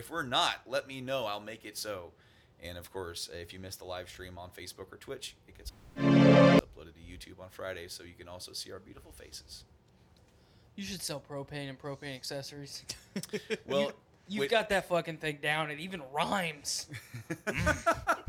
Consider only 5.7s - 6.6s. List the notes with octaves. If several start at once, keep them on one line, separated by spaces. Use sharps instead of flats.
C#3 F3 A3 C#4 C5 D5